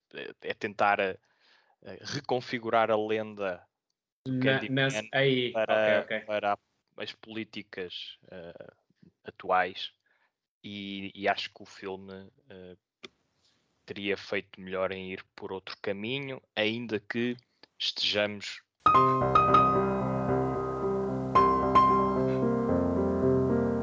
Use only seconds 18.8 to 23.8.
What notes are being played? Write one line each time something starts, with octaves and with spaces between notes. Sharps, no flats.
D#6
C3 C6
C2
D#6
C2
D#6
G3
C3
C2
C2
G3
C3
C2 C6
C2
C6
G3
C3
A#3
F2
G3
C3
A#3